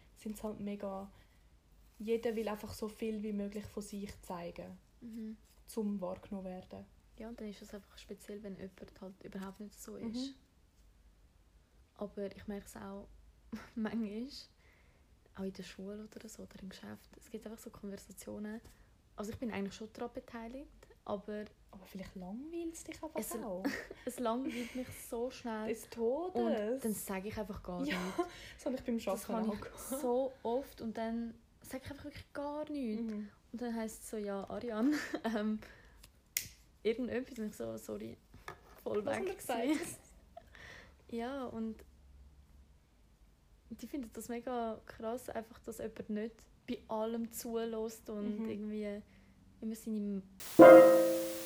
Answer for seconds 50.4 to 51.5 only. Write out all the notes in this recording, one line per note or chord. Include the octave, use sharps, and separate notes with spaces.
E4 C5 D5 D#5 F5 C6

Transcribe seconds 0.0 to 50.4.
sind es halt mega... Jeder will einfach so viel wie möglich von sich zeigen, Mhm. zum wahrgenommen werden. Ja, und dann ist es einfach speziell, wenn jemand halt überhaupt nicht so ist. Mhm. Aber ich merke es auch manchmal, auch in der Schule oder so, oder im Geschäft. Es gibt einfach so Konversationen. Also ich bin eigentlich schon daran beteiligt, aber Aber vielleicht langweilt es dich einfach Es- auch. es langweilt mich so schnell. Des Todes. Und dann sage ich einfach gar Ja, nichts. Das habe ich beim ich auch. so oft und dann sage ich einfach wirklich gar nichts. Mhm. Und dann heisst es so, ja, Ariane, ähm, irgendetwas. Und ich so, sorry, voll Was weg. Ja, und die finden das mega krass, einfach, dass jemand nicht bei allem zulässt und Mhm. irgendwie immer seine,